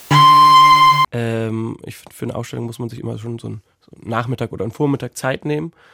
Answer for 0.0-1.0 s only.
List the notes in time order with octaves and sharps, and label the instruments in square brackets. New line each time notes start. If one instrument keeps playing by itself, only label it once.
[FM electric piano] D3 [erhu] C6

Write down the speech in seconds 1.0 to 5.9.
Ähm, ich finde, für eine Ausstellung muss man sich immer schon so einen, so einen Nachmittag oder einen Vormittag Zeit nehmen